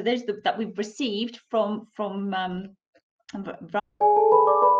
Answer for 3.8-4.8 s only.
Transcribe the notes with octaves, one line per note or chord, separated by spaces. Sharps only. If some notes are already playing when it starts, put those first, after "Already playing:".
G#4 D5 G#5
A4 A5
B4 B5
D5 D6
B4 D5 B5